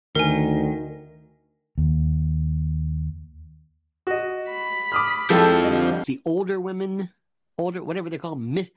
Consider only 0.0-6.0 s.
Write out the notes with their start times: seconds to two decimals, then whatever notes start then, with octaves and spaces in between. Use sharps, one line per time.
0.15 D2 D#3 A#4 G#5
1.78 D#2
4.07 F#4 D#5
4.51 B5
4.92 D6 D#6 F6
5.30 F2 F3 G#3 E4 A4 G5 A5
5.64 D3 G3 D#5